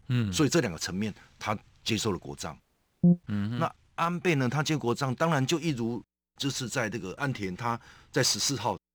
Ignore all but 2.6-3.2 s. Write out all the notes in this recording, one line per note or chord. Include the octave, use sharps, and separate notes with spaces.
F3